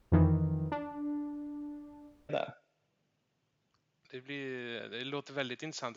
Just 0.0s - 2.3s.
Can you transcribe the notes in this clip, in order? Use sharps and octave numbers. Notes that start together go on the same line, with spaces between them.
F2 D#3 E3
D4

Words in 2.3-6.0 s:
där. Det, blir, det låter väldigt intressant.